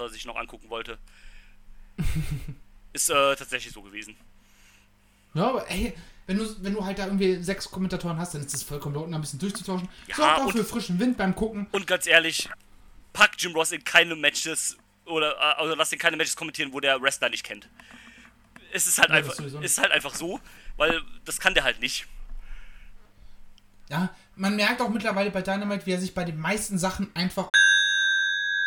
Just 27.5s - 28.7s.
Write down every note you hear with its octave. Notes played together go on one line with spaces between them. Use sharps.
G6 G#6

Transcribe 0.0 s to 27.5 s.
er sich noch angucken wollte. Ist äh, tatsächlich so gewesen. Ja, aber ey, wenn du, wenn du halt da irgendwie sechs Kommentatoren hast, dann ist das vollkommen da unten ein bisschen durchzutauschen. Ja, Sorgt auch für frischen Wind beim Gucken. Und ganz ehrlich, pack Jim Ross in keine Matches oder äh, also lass ihn keine Matches kommentieren, wo der Wrestler nicht kennt. Es ist halt Ja, einfach, ist halt einfach so, weil das kann der halt nicht. Ja, man merkt auch mittlerweile bei Dynamite, wie er sich bei den meisten Sachen einfach